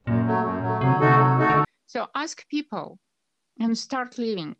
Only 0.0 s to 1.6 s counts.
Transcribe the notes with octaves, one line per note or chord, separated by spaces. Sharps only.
F#2 A#2
F#3 A3
F#2
F#3 A3
C3 F#3
D3
C3 A3 D#4 F#4 A4
F#3
A3 D#4 F#4 A4
D3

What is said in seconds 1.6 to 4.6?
So ask people and start living.